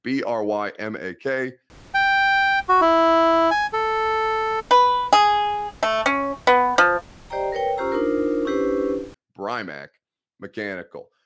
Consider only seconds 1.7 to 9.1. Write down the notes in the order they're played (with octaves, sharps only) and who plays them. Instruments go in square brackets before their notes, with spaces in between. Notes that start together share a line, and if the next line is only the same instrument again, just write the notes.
[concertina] G5
F#4
E4
G#5
A4
[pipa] B4
G#4
A3
C#4
B3
F3
[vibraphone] G4 C5 D5 D#5 G5 A#5
A#4 B4 C#5 G5
C#4 F4 G4 C5 A#5 E6
D4 D#4 F4 A#4 C5
C#4 D4 E4 G4 B4 C5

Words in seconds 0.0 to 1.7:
B R Y M A K,